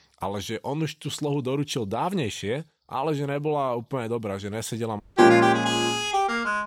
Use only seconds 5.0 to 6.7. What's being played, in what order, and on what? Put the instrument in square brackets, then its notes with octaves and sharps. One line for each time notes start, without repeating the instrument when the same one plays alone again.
[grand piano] A#2 F3 G#3 C#4 [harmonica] G4
[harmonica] F4
G4
G#4
G#4
G4
A#3
G#3